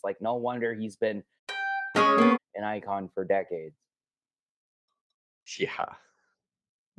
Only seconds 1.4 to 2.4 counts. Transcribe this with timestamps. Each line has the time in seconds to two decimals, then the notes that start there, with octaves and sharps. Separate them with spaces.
1.49 G5
1.96 G#3 C#4 G#4 C#5
2.18 A#3 B3